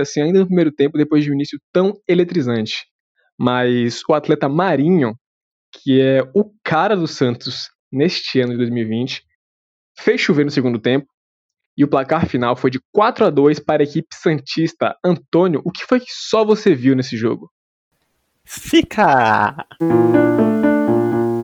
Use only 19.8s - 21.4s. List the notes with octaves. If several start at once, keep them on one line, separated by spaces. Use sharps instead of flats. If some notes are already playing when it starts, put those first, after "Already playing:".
Already playing: E3
A#2
D4
A3
D4
A#2
A#2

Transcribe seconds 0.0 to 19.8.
assim ainda no primeiro tempo, depois de um início tão eletrizante. Mas o atleta Marinho, que é o cara do Santos neste ano de 2020. Fez chover no segundo tempo e o placar final foi de 4 a 2 para a equipe Santista. Antônio, o que foi que só você viu nesse jogo? Fica